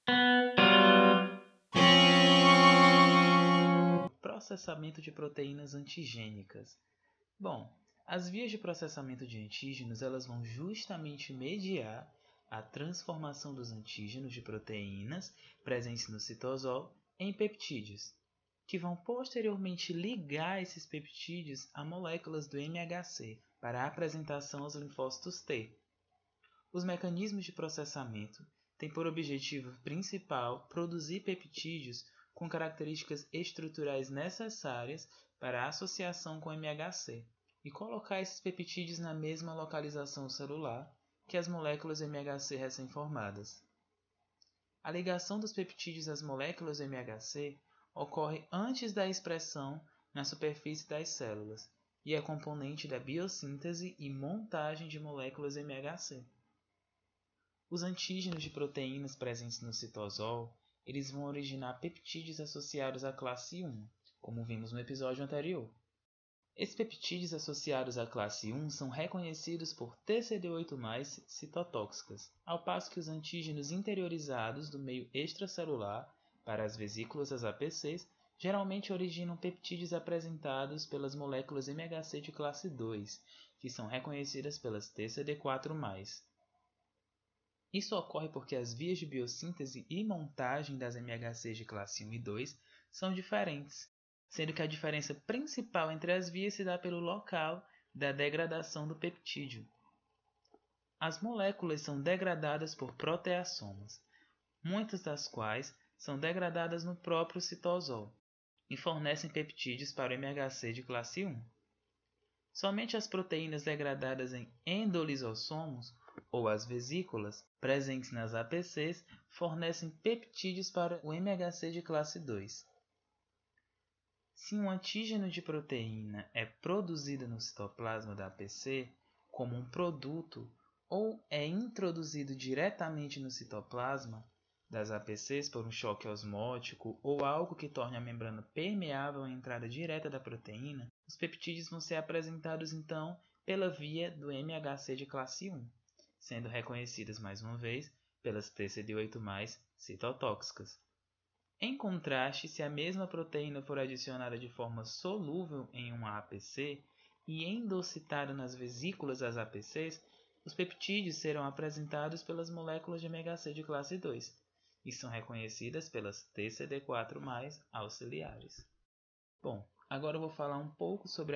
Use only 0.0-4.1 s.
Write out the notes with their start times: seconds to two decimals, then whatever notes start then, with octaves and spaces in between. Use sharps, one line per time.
0.08 B3
0.58 F#3 G3 B3 F4
1.76 F3 C4 C#4 C#6